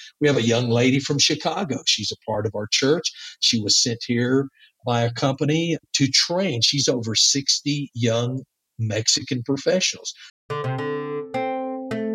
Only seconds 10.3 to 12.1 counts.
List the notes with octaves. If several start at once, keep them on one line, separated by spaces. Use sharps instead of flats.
D3
C3
D3
C4
A3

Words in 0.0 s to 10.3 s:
We have a young lady from Chicago. She's a part of our church. She was sent here by a company to train. She's over 60 young Mexican professionals